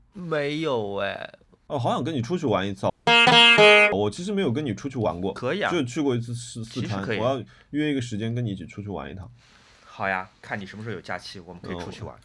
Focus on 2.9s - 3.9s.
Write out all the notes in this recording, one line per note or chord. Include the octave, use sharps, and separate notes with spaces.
A#3
B3
A#3
G#3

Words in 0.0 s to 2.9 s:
没有哎，哦，好想跟你出去玩一次啊！